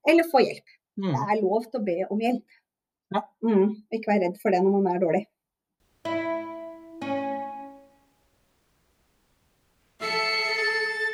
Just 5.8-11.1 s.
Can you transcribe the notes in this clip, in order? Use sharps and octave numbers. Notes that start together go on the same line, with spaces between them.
E4
C#4
A4 E5 C7 C#7
A6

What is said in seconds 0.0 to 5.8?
Eller få hjelp. Mm. Det er lov til å be om hjelp. Ja. Mm, ikke vær redd for det når man er dårlig.